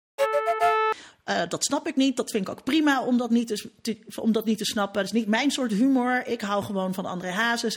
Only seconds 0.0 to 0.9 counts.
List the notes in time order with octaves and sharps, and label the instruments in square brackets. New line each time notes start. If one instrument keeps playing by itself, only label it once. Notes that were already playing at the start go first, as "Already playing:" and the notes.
[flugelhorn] A4 [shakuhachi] C#5
[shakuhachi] D5
F5
[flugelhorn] A4 [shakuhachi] F5